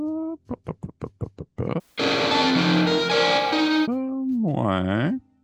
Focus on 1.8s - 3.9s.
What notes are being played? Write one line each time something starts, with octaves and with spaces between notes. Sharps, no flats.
C#4 D4 F4 G#4 A#4
C4 A5
F3 D#4
A#4
C5 D5 G#5
D#4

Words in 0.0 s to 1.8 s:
Pa, pa, pa, pa, pa, pa, pa.